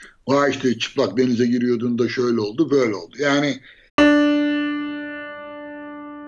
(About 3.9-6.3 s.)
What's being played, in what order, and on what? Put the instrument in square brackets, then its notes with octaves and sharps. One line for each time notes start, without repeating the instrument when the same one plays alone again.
[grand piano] D4